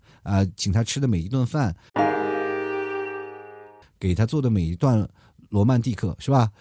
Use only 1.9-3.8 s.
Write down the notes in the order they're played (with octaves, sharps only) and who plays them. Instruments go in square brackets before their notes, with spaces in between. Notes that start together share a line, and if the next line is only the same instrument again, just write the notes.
[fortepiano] G#2 [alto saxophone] G4 [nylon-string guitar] A#4 F5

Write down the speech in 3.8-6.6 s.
给他做的每一段罗曼蒂克，是吧？